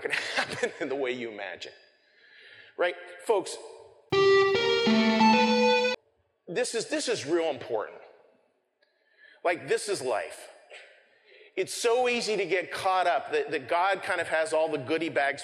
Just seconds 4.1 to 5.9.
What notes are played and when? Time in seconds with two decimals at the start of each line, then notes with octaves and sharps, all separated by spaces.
4.13 G4
4.55 A#4
4.87 A3
5.20 A5
5.33 B4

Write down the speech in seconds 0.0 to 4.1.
going to happen in the way you imagine, right, folks?